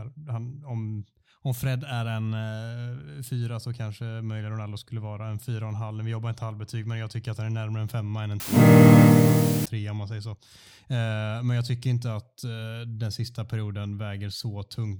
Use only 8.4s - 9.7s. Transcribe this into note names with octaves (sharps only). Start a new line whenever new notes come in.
G2 A#2 D#3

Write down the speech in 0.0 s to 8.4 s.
här, han, om, om Fred är en eh, fyra så kanske möjligen Ronaldo skulle vara en fyra och en halv. Vi jobbar inte halvbetyg men jag tycker att han är närmare en femma än en